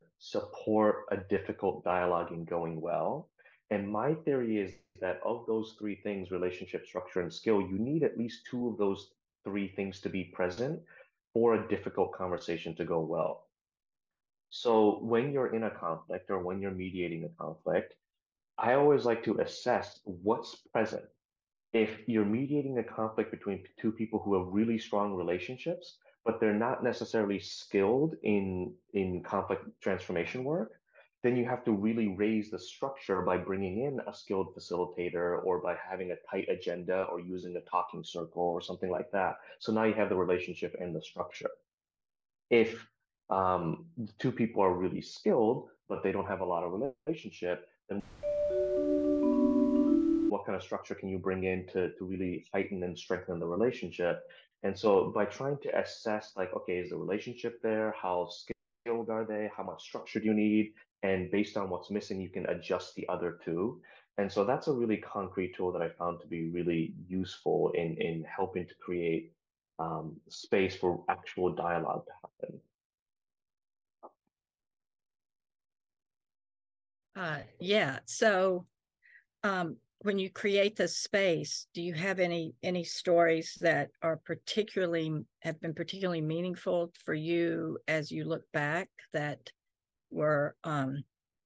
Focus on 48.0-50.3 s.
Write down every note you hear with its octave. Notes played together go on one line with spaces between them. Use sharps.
D5
F#4
D4
D4
B3
C#4
D4
E4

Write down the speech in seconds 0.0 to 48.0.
support a difficult dialogue in going well. And my theory is that of those three things, relationship, structure, and skill, you need at least two of those three things to be present for a difficult conversation to go well. So when you're in a conflict or when you're mediating a conflict, I always like to assess what's present. If you're mediating a conflict between two people who have really strong relationships, but they're not necessarily skilled in in conflict transformation work, then you have to really raise the structure by bringing in a skilled facilitator or by having a tight agenda or using a talking circle or something like that. So now you have the relationship and the structure. If um, two people are really skilled, but they don't have a lot of relationship, then